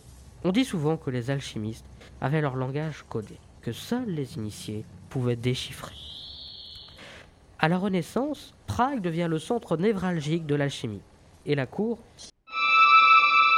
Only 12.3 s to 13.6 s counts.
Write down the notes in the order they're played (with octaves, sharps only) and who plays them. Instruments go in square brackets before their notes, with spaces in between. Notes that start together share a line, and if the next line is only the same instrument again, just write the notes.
[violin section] D6 E6